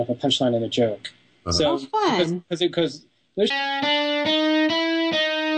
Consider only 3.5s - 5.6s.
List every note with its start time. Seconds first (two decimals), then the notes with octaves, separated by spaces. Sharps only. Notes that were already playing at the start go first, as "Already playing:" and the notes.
Already playing: C#4
3.83 D4
4.26 D#4
4.70 E4
5.13 D#4